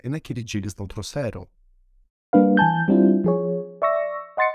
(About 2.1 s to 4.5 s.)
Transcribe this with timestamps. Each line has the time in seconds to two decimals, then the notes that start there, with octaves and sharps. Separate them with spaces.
2.33 G3 A#3 D4 B4 F5
2.57 E3 G#5 A5 G6
2.88 G3 C4 D4 E4 F4
3.24 F3 G#4 C#5
3.82 D5 E5 C#6 E6 A#6
4.37 D#5 F#5 C6 A6 C7 C#7